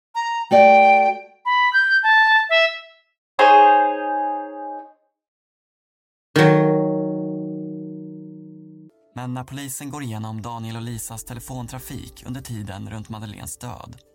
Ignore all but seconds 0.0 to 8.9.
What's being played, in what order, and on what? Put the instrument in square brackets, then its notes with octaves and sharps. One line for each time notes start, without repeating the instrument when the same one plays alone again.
[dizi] A#5
[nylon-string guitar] A3 F#4 D5 [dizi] G5
[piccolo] B5
G6
A5
E5
[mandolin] D#4 G#4 C5 C#5
[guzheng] D#3 F#3